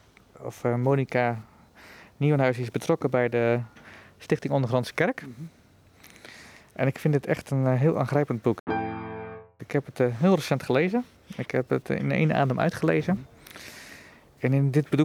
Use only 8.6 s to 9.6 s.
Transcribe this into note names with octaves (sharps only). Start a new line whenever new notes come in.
F2 A2 G5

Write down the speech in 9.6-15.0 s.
Ik heb het uh, heel recent gelezen. Ik heb het in één adem uitgelezen. En in dit